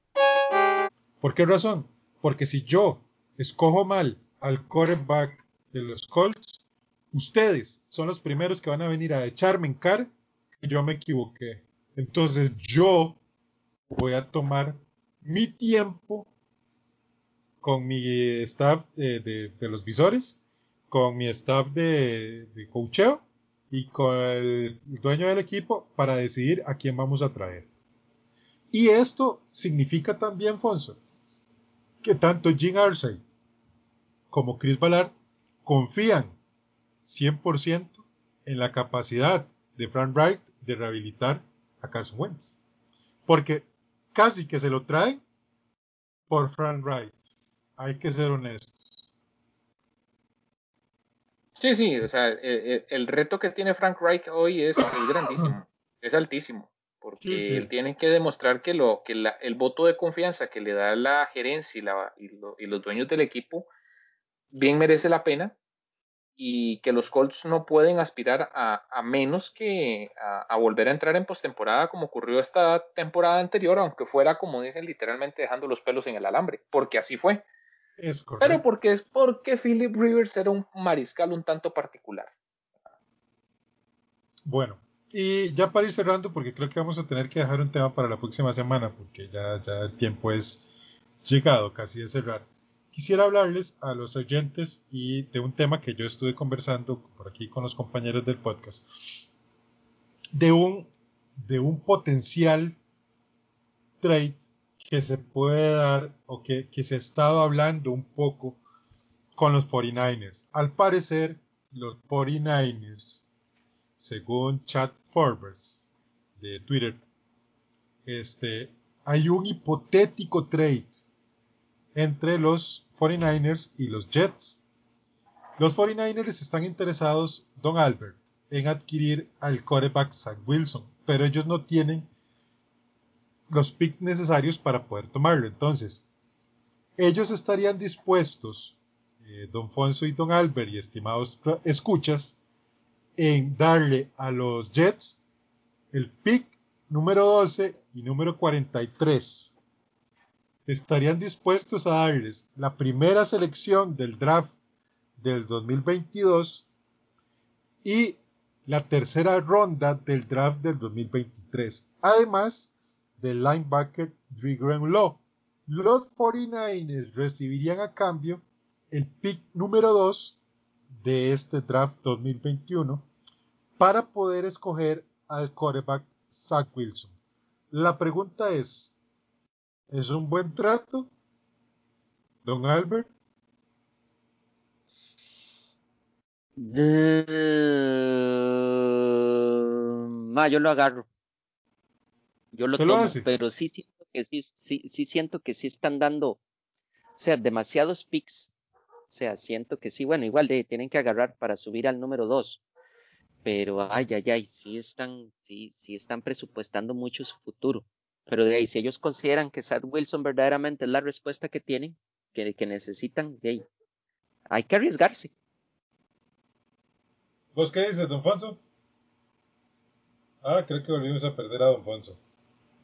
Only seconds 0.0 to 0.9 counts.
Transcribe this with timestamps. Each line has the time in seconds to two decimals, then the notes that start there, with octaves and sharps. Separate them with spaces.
0.16 C#5 G#5
0.51 G#3 G4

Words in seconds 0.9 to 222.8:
¿Por qué razón? Porque si yo escojo mal al quarterback de los Colts, ustedes son los primeros que van a venir a echarme en cara que yo me equivoqué. Entonces yo voy a tomar mi tiempo con mi staff de, los visores, con mi staff de, de coacheo y con el dueño del equipo para decidir a quién vamos a traer. Y esto significa también, Fonso, que tanto Jim Arsey como Chris Ballard confían 100% en la capacidad de Frank Wright de rehabilitar a Carson Wentz. Porque casi que se lo traen por Frank Wright. Hay que ser honestos. Sí, sí, o sea, eh, eh, el, reto que tiene Frank Wright hoy es, grandísimo, es altísimo, porque él tiene que demostrar que, lo, que el voto de confianza que le da la gerencia y, y los dueños del equipo bien merece la pena y que los Colts no pueden aspirar a, menos que a, volver a entrar en postemporada como ocurrió esta temporada anterior, aunque fuera, como dicen, literalmente dejando los pelos en el alambre, porque así fue. Es Pero porque es porque Philip Rivers era un mariscal un tanto particular. Bueno, y ya para ir cerrando, porque creo que vamos a tener que dejar un tema para la próxima semana, porque ya, ya el tiempo es llegado casi de cerrar quisiera hablarles a los oyentes y de un tema que yo estuve conversando por aquí con los compañeros del podcast, de un, de un potencial trade que se puede dar o que, se ha estado hablando un poco con los 49ers. Al parecer, los 49ers, según Chad Forbes de Twitter, este, hay un hipotético trade entre los 49ers y los Jets. Los 49ers están interesados, Don Albert, en adquirir al quarterback Zach Wilson, pero ellos no tienen los picks necesarios para poder tomarlo. Entonces, ellos estarían dispuestos, eh, Don Fonso y Don Albert y estimados escuchas, en darle a los Jets el pick número 12 y número 43 estarían dispuestos a darles la primera selección del draft del 2022 y la tercera ronda del draft del 2023, además del linebacker Drew Law. Los 49ers recibirían a cambio el pick número 2 de este draft 2021 para poder escoger al quarterback Zach Wilson. La pregunta es, ¿Es un buen trato, don Albert? yo lo agarro. Yo lo tomo, pero sí siento que sí, sí, siento que sí están dando, o sea, demasiados picks. O sea, siento que sí, bueno, igual de, tienen que agarrar para subir al número 2. Pero ay, ay, ay, sí están, sí, sí están presupuestando mucho su futuro. Pero de ahí, si ellos consideran que Sad Wilson verdaderamente es la respuesta que tienen, que, que necesitan, de ahí, hay que arriesgarse. ¿Vos qué dices, don Fonso? Ah, creo que volvimos a perder a don Fonso.